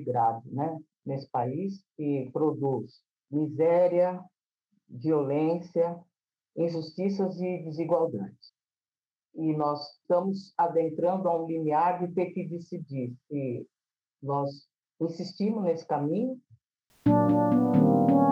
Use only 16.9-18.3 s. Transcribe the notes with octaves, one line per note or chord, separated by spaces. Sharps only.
A#2 F#3 A#3 D4
D4
B3
D#3 G3 A#3 C4
C#4